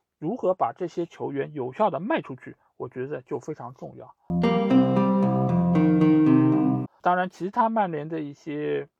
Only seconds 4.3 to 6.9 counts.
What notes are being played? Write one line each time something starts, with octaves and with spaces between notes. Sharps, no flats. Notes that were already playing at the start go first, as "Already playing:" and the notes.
Already playing: F2
G3 A#3
C2 C4
G3
C2
F2
D#3
D#3
C3
C2